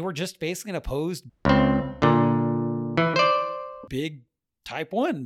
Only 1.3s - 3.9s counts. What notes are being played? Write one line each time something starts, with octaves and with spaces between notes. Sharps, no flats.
C#2 C4
A#2 D3
E3
C5 D5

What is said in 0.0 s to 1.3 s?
were just basically an opposed